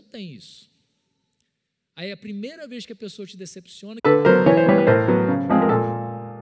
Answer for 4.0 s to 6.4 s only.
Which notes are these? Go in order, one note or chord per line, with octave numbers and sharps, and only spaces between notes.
D3 A4 B4
F#3 B3 A#4 C5
E3 C#5
C5
G3 B3 B4 C#5
B4
A2 A#4 C5
F#3 B3
C#3
F3 G#3 C4
A#4
A#2 A4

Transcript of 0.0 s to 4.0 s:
tem isso. Aí a primeira vez que a pessoa te decepciona,